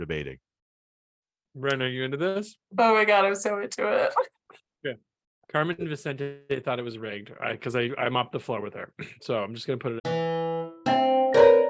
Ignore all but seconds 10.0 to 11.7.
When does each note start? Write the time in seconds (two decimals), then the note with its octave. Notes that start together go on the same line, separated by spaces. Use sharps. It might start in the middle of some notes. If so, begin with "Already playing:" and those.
10.05 E3
10.86 C4 D4 E5
11.34 A#4 B4 C#5 D5 A#5